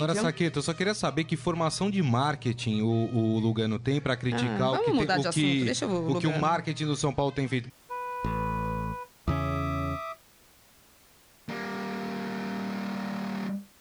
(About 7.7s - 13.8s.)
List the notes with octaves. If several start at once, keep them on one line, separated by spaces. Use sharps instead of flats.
B4
A1
E2 C#3 C#4 E5 D6 D#6
G3 A#3